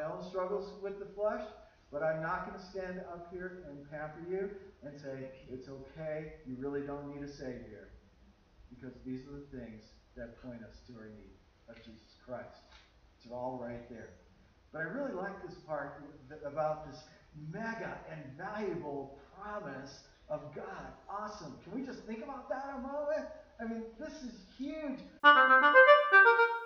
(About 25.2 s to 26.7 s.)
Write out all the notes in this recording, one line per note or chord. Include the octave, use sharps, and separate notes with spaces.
D4
C4
C4
D4
C5
D5
G4
A#4
A#4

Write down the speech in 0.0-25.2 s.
own struggles with the flesh, but I'm not going to stand up here and pamper you and say, it's okay, you really don't need a Savior. Because these are the things that point us to our need of Jesus Christ. It's all right there. But I really like this part about this mega and valuable promise of God. Awesome. Can we just think about that a moment? I mean, this is huge.